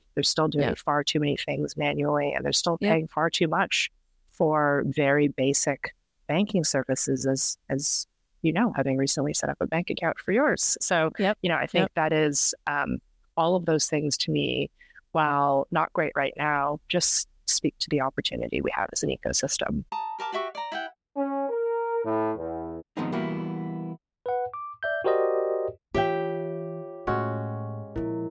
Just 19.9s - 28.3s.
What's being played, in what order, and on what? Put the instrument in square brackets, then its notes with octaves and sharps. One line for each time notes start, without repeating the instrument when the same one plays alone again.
[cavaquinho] A5 A#5 D#6
G4 A#4 A5 D6
F#4 G4 E5 C#6
D5 A#5
E4 F#5 G5
[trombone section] C#4
A#4
A2
E2
[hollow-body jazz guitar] D#3 F3 G#3 B3 C4 D#4
E3 G3 A#3 B3 E4 F#4
[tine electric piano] B4 F#5
D6
D5 E5 G6
F#4 G4 A#4 C5 D5 D#5
[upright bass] E3 [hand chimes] F4 C#5 [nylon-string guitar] G4 E5 G5
[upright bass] A2 [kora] G#3 C#4 F#4
[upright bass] A#2 F3 [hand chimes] E4 A#4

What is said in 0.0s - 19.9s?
They're still doing yeah. far too many things manually, and they're still paying yeah. far too much for very basic banking services as as you know, having recently set up a bank account for yours. So, yep. you know, I think yep. that is um, all of those things to me, while not great right now, just speak to the opportunity we have as an ecosystem